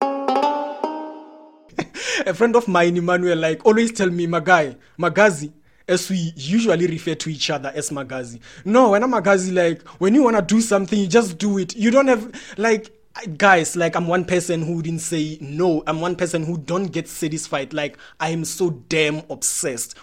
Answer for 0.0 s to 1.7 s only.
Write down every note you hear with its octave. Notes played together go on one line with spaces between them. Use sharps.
C#4
C4
C#4
D4
D#4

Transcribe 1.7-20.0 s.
a friend of mine, Emmanuel, like always tell me, my guy, Magazi, as we usually refer to each other as magazi. No, when I'm magazi, like when you wanna do something, you just do it. You don't have like guys like i'm one person who didn't say no. I'm one person who don't get satisfied. Like i am so damn obsessed.